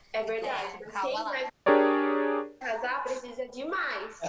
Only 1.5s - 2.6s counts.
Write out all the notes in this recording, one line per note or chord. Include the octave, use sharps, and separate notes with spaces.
D4 G4 G#4 A#4 C#5 D5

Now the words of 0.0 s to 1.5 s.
É verdade. É, quem lá. vai